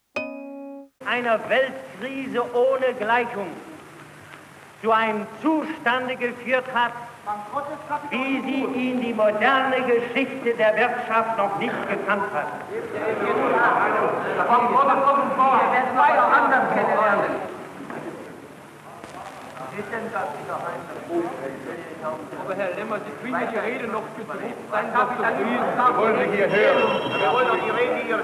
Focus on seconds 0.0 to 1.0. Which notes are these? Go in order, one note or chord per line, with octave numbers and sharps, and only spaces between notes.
B3 C#4 D#5 D#7